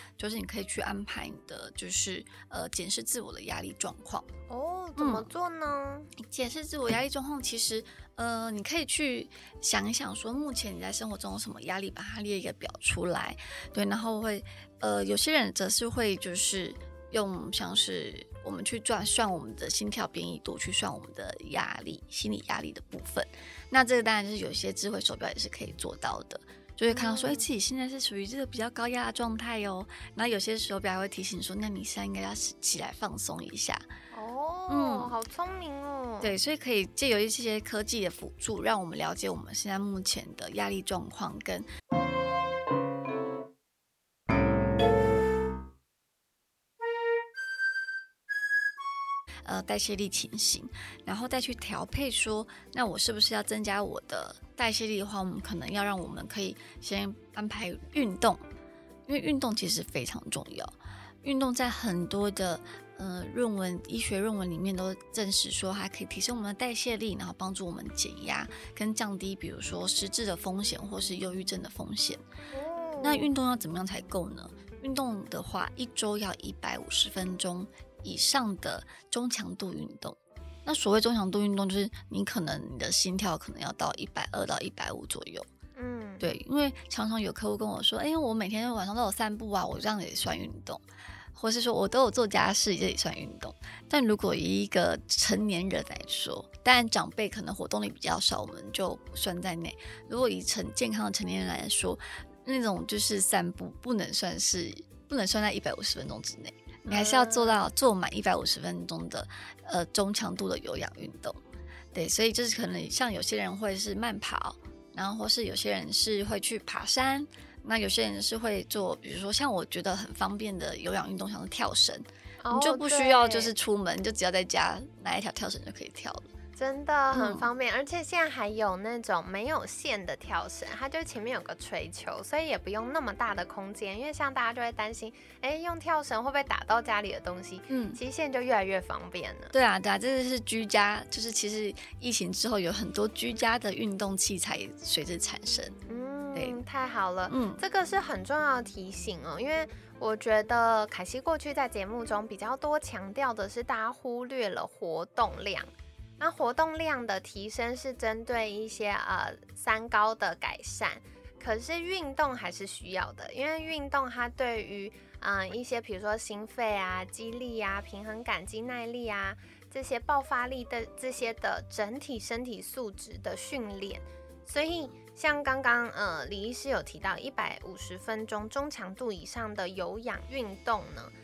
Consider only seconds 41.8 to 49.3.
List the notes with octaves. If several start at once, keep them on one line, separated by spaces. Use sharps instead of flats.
E2 C#3 C5 F5
F5
C#3 B4 C5
C3 F#3 C4 E4 A4
C2 A2 C#4 D7
A4 A#4 C#5 F5
A#4
G6
G#6
C#6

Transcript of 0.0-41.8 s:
就是你可以去安排你的，就是呃检视自我的压力状况哦。怎么做呢？检视自我压力状况，其实呃你可以去想一想，说目前你在生活中有什么压力，把它列一个表出来。对，然后会呃有些人则是会就是用像是我们去转算我们的心跳变异度，去算我们的压力、心理压力的部分。那这个当然就是有些智慧手表也是可以做到的。就会看到说，哎，自己现在是属于这个比较高压的状态哦。然后有些手表还会提醒说，那你现在应该要起来放松一下。哦，嗯，好聪明哦。对，所以可以借由一些科技的辅助，让我们了解我们现在目前的压力状况跟